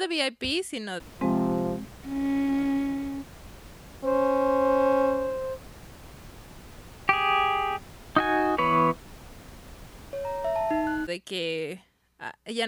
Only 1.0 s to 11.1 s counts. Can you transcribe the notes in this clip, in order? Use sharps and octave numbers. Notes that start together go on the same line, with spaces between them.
C3 F3 G#3 C4
C#4
C#4 C5
G4 G#4
D#4 F#4 G#5
E3 B3 B4 C#5
C#5
A#5
E5
A5
D#4
F#6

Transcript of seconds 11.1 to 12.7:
de que ah, ya